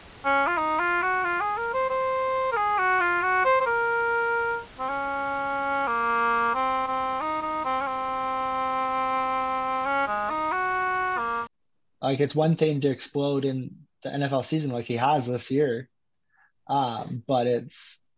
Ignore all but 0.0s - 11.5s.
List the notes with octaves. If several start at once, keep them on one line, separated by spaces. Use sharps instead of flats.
C#4
F4
D#4
F4
F#4
F4
G#4
A#4
C5
C5
A#4
G#4
F#4
F4
F#4
C5
C5
A#4
C4
C#4
A#3
C4
C4
D#4
D#4
C4
C#4
C4
C#4
G#3
D#4
F#4
A#3